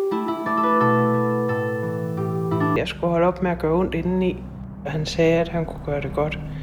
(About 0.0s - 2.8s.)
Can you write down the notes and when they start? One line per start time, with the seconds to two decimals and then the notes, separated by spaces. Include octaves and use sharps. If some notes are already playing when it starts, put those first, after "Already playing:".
Already playing: G4
0.11 A3 E4
0.28 E4
0.46 A3 D5
0.57 A4
0.63 B4
0.80 B2 A4
1.14 A3
1.48 A2 A4
1.82 E3
2.17 A2 G4
2.51 A2 E4
2.60 D4